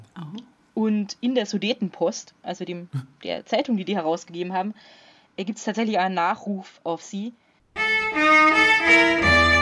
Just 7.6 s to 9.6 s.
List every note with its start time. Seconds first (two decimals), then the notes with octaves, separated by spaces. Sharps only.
7.76 A4
8.14 D#4
8.53 A4
8.82 E4 A#4
9.21 E2 D5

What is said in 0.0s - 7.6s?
Und in der Sudetenpost, also dem, der Zeitung, die die herausgegeben haben, gibt es tatsächlich einen Nachruf auf sie,